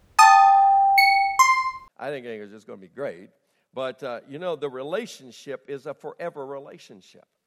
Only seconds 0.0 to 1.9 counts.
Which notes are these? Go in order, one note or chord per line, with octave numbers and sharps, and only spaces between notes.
G5 A5 D#6
C#7
C6